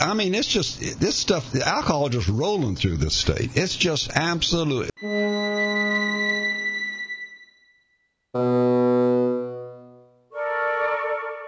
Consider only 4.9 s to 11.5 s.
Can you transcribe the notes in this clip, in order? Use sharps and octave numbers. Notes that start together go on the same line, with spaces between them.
G#3 B6
B2
A4 A#4 D5 C#6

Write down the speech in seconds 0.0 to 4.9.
I mean, it's just this stuff. The alcohol just rolling through this state. It's just absolute.